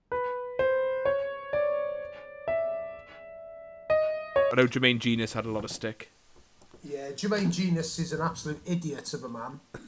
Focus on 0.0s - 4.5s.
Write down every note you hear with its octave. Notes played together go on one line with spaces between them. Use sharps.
B4
C5
C#5
D5
E5
D#5
C#5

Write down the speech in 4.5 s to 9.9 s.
I know Jermaine Jenas had a lot of stick. Yeah, Jermaine Jenas is an absolute idiot of a man,